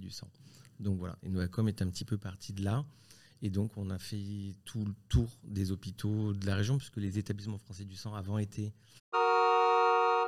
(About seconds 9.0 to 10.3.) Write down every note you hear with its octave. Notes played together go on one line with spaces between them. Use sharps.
F#4 A#4 D#6 F6